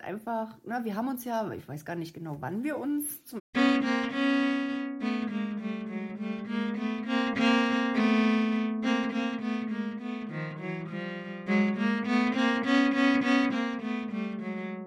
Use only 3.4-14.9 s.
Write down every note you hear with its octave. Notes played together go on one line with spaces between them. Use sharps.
B3 C#4
A#3 C4
B3 C#4
A3 B3
G#3 A#3
G3 A3
F#3 G#3
G3 A3
G#3 A#3
A3 B3
A#3 C4
A#3 C4
A3 B3
A#3 C4
A#3 C4
A3 B3
G#3 A#3
A3 B3
D#3 F3
E3 F#3
F3 G3
F#3 G#3
G#3 A#3
A3 B3
A#3 C4
B3 C#4
B3 C#4
B3 C#4
A#3 C4
A3 B3
G3 A3
F#3 G#3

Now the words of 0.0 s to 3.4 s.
Einfach, na, wir haben uns ja, ich weiß gar nicht genau, wann wir uns zum